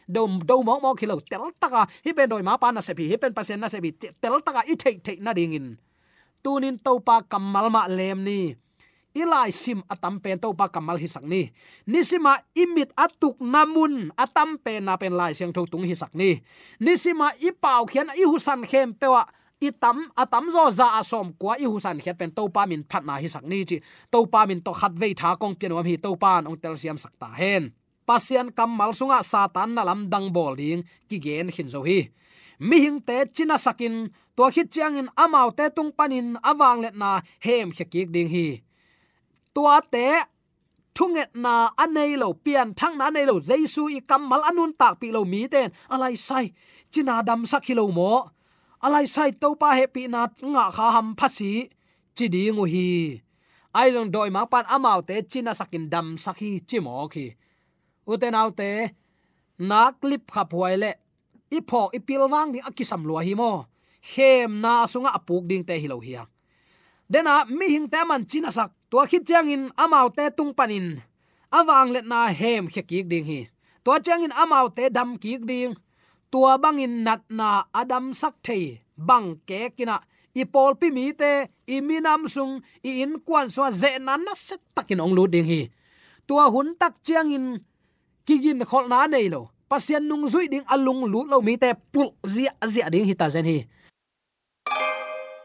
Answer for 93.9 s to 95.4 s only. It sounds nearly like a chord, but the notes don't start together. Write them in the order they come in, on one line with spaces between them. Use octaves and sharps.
D6 G#5 D#5 C5